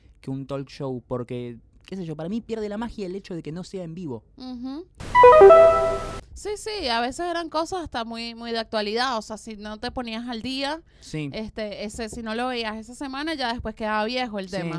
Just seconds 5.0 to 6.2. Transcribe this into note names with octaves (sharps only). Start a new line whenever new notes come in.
B5
B4
D#5
G4
E5